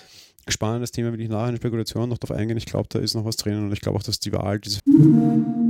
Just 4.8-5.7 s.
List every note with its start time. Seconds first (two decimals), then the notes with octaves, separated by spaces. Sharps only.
4.87 C#4
4.93 D#4
4.98 D3
5.04 D#4
5.10 A#3